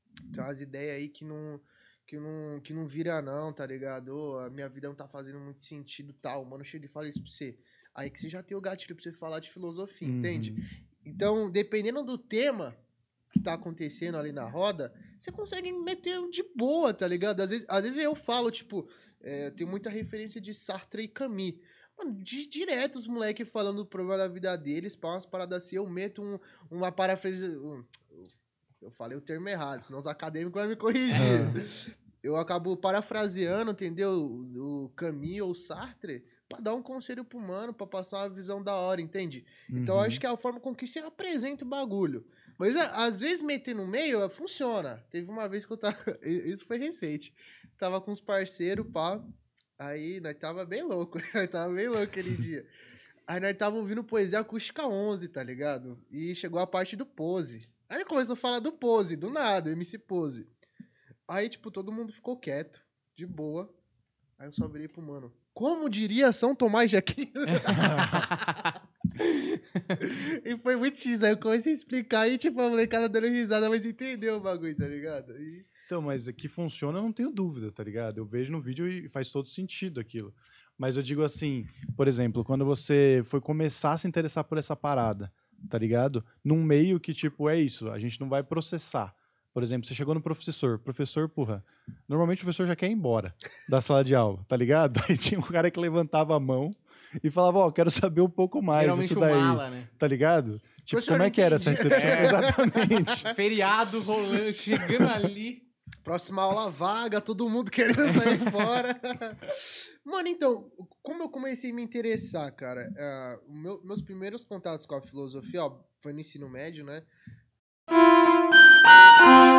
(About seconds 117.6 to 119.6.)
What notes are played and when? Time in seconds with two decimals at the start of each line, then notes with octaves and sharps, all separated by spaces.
117.91 E4 F4
118.53 G6
118.85 A#5 F#6
119.23 C4 F4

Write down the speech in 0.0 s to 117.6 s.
Tem umas ideias aí que não, que não, que não vira não, tá ligado? Ô, a minha vida não tá fazendo muito sentido tal. Mano, chega e fala isso pra você. Aí que você já tem o gatilho pra você falar de filosofia, Uhum. entende? Então, dependendo do tema que tá acontecendo ali na roda, você consegue meter de boa, tá ligado? Às vezes, às vezes eu falo, tipo, é, tem muita referência de Sartre e Camus. Mano, de, direto os moleques falando do problema da vida deles, pra umas paradas assim, eu meto um, uma parafrase. um- eu falei o termo errado, senão os acadêmicos vão me corrigir. Eu acabo parafraseando, entendeu? O, o Camus ou o Sartre, pra dar um conselho pro mano, pra passar uma visão da hora, entende? Então eu Uhum. acho que é a forma com que você apresenta o bagulho. Mas é, às vezes meter no meio é, funciona. Teve uma vez que eu tava. Isso foi recente. Tava com os parceiros, pá. Aí nós tava bem louco. Nós tava bem louco aquele dia. Aí nós tava ouvindo poesia acústica 11, tá ligado? E chegou a parte do pose. Aí ele começou a falar do pose, do nada, MC Pose. Aí, tipo, todo mundo ficou quieto, de boa. Aí eu só virei pro mano. Como diria São Tomás de Aquino? e foi muito X. Aí eu comecei a explicar e, tipo, a molecada dando risada, mas entendeu o bagulho, tá ligado? E... Então, mas que funciona, eu não tenho dúvida, tá ligado? Eu vejo no vídeo e faz todo sentido aquilo. Mas eu digo assim, por exemplo, quando você foi começar a se interessar por essa parada, tá ligado? Num meio que, tipo, é isso, a gente não vai processar. Por exemplo, você chegou no professor, professor, porra, normalmente o professor já quer ir embora da sala de aula, tá ligado? Aí tinha um cara que levantava a mão e falava, ó, quero saber um pouco mais Geralmente isso daí, mala, né? tá ligado? Tipo, como é que era essa recepção? É. Exatamente. Feriado rolando, chegando ali. Próxima aula vaga, todo mundo querendo sair fora. Mano, então, como eu comecei a me interessar, cara? o meu- meus primeiros contatos com a filosofia, ó, foi no ensino médio, né?